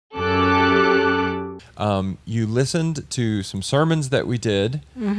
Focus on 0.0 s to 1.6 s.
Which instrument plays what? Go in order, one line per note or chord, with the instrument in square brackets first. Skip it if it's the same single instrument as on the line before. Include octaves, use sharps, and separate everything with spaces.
[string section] F#2 C#4 G4 A4 D6 F#6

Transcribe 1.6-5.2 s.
Um, you listened to some sermons that we did,